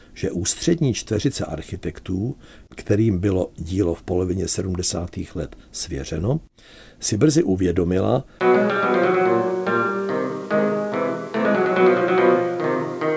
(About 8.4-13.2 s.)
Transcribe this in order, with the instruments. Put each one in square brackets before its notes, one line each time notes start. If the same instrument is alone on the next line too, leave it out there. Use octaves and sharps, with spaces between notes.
[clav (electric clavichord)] B2 F#3
G#3
G3
B2 F#3
F3
F#3
F#3
A#2
A#2 G3
C3 D#3
C3 D#3 G#3
C3 E3
C3 E3 A3
G#3
F#3
F#3
B2 F#3
F3
F3
F#3
B2 F3
C3 D#3
D#3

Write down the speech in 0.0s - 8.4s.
že ústřední čtveřice architektů, kterým bylo dílo v polovině 70. let svěřeno, si brzy uvědomila,